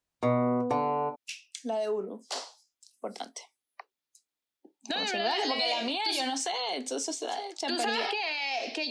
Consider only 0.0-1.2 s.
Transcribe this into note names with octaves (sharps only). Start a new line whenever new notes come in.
B2
D3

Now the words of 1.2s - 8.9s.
la de Uru. Importante. No, Conservarla, verdad, porque la mía, yo no sé, entonces se Tú sabes que, que